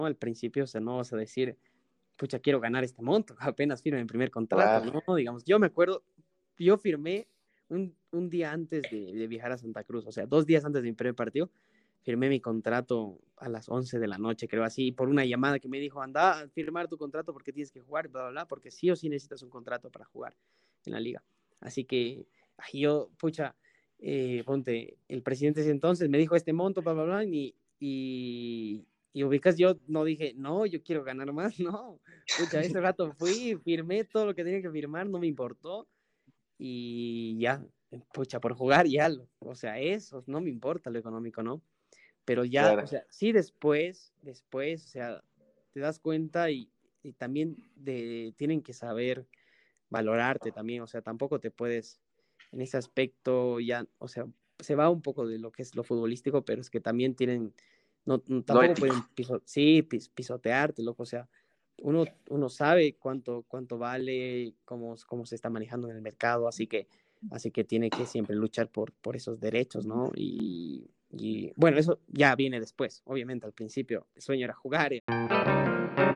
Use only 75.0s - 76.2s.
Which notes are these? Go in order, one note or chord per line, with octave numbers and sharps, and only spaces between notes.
A#2 G5
G3 A3 G4 A4 B4 D#5
C#2 G3 D#4
F3 A#3
C#3 F#3 G3 D#4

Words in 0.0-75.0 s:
Al principio, o sea, no vas a decir, pucha, quiero ganar este monto, apenas firme mi primer contrato, claro. ¿no? Digamos, yo me acuerdo, yo firmé un, un día antes de, viajar a Santa Cruz, o sea, dos días antes de mi primer partido, firmé mi contrato a las 11 de la noche, creo así, por una llamada que me dijo, anda a firmar tu contrato porque tienes que jugar, bla, bla, bla, porque sí o sí necesitas un contrato para jugar en la liga. Así que yo, pucha, eh, ponte, el presidente ese entonces me dijo este monto, bla, bla, bla, y, y, y, ubicas, yo no dije, no, yo quiero ganar más, no. Pucha, ese rato fui, firmé todo lo que tenía que firmar, no me importó. Y ya, pucha, por jugar ya, o sea, eso, no me importa lo económico, ¿no? Pero ya, claro. o sea, sí después, después, o sea, te das cuenta y, y también de, tienen que saber valorarte también, o sea, tampoco te puedes, en ese aspecto ya, o sea, se va un poco de lo que es lo futbolístico, pero es que también tienen no, tampoco pueden sí, pisotearte, loco, o sea, uno, uno sabe cuánto, cuánto vale, cómo, cómo se está manejando en el mercado, así que, así que tiene que siempre luchar por, por esos derechos, ¿no? Y, y bueno, eso ya viene después, obviamente, al principio el sueño era jugar, y